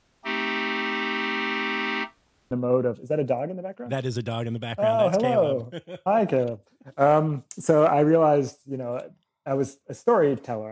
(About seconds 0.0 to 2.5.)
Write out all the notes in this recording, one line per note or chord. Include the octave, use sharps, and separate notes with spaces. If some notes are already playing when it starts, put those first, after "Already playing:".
A3 C4 D#4 G4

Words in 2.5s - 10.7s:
the mode of, is that a dog in the background? That is a dog in the background. Oh, That's hello. Caleb. Hi, Caleb. Um, so I realized, you know, I was a storyteller.